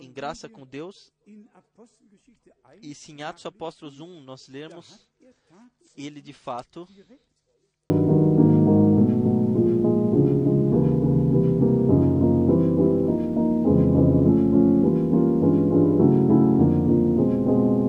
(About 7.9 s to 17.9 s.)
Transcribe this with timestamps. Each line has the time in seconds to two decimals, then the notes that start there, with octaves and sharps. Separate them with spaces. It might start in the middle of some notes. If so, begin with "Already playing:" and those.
Already playing: G2 D#3 F#3
8.08 G2 D#3 F#3
8.37 G#2 D#3 F#3 A#3
8.67 G#2 D#3 F#3 A#3
8.96 B2 F#3 A3
9.25 B2 F#3 A3
9.54 A#2 F3 G#3
9.83 A#2 F3 G#3
10.12 D2 C#3 F3 G#3
10.42 D2 C#3 F3 G#3
10.72 D#2 C#3 E3
11.02 D#2 C#3 E3
11.31 C3 E3 G3 A#3
11.59 C3 E3 G3 A#3
11.89 F#2 C#3 F3 A#3 D#4
12.18 F#2 C#3 F3 A#3 D#4
12.48 E3 G3 C4 E4
12.77 E3 G3 C4 E4
13.06 F3 A#3 D#4
13.35 F3 A#3 D#4
13.64 F2 C#3 E3 G#3 C4
13.95 F2 C#3 E3 G#3 C4
14.24 F3 A3 C#4
14.52 F3 A3 C#4
14.82 E3 G3 A#3 C#4 F4
15.12 E3 G3 A#3 C#4 F4
15.41 G2 E3 G#3 C#4 F4
15.70 G2 E3 G#3 C#4 F4
15.99 C#3 F#3 A3 C#4 E4
16.29 C#3 F#3 A3 C#4 E4
16.59 F2 D3 F3 A#3
16.87 F2 D3 F3 A#3
17.17 B2 G#3 C4
17.46 B2 G#3 C4